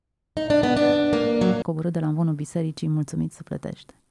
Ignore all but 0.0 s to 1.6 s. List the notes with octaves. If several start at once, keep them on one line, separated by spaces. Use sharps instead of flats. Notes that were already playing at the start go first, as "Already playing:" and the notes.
D#4
D4
B3
D4
A#3
F#3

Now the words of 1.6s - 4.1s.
coborât de la învonul bisericii mulțumit sufletește?